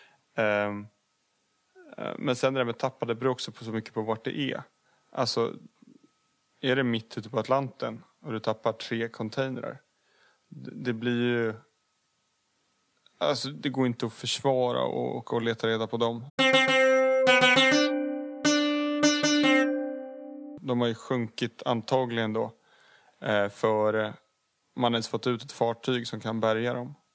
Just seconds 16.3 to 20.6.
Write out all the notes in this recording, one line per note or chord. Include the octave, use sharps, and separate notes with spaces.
C4
C4
C4
B3
B3
C4
D4
D4
D4
D4
C4